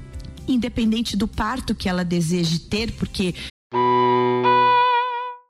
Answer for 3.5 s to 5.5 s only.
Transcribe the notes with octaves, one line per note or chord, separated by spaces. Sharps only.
B2 B5
B4